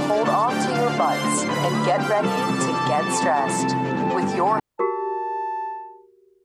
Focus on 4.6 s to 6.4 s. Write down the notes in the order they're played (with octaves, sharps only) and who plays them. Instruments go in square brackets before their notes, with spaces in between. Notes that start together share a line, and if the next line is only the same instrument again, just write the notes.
[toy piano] F#4 G4 A#4 [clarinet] A5